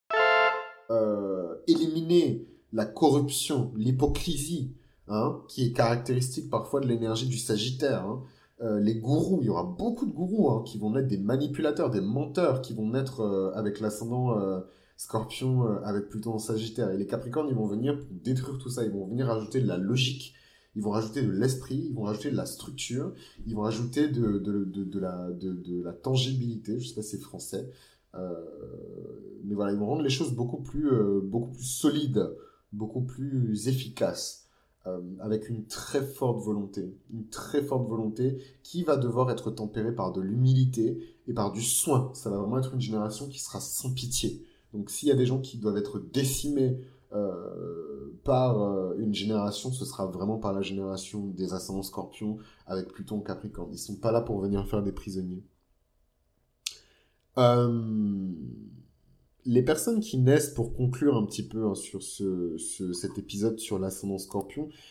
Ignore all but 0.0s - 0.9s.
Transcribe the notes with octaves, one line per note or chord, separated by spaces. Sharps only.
A4 C5 E5 F5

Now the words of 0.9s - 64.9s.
euh, éliminer la corruption, l'hypocrisie, hein, qui est caractéristique parfois de l'énergie du Sagittaire. Hein. Euh, les gourous, il y aura beaucoup de gourous hein, qui vont être des manipulateurs, des menteurs, qui vont naître avec l'ascendant Scorpion, avec plutôt en Sagittaire. Et les Capricornes, ils vont venir pour détruire tout ça. Ils vont venir ajouter de la logique, ils vont rajouter de l'esprit, ils vont rajouter de la structure, ils vont rajouter de, la tangibilité, je sais pas si c'est français, euh, mais voilà, ils vont rendre les choses beaucoup plus, euh, beaucoup plus solides, beaucoup plus efficaces, euh, avec une très forte volonté, une très forte volonté qui va devoir être tempérée par de l'humilité et par du soin. Ça va vraiment être une génération qui sera sans pitié. Donc s'il y a des gens qui doivent être décimés euh, par euh, une génération, ce sera vraiment par la génération des ascendants scorpions avec Pluton Capricorne. Ils sont pas là pour venir faire des prisonniers. Euh, les personnes qui naissent, pour conclure un petit peu hein, sur ce, cet épisode sur l'ascendant scorpion,